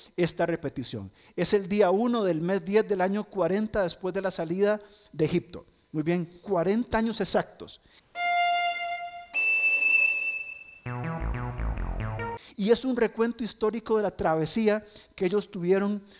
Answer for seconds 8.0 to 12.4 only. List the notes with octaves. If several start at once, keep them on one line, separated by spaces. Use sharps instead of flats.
F5
E7
B2
E3
A1
B2
A1
F1
A2
A#4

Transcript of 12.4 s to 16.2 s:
Y es un recuento histórico de la travesía que ellos tuvieron